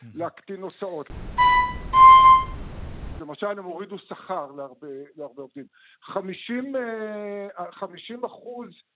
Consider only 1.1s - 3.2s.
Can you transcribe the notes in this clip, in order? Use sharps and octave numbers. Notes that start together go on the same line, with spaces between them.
B5
C6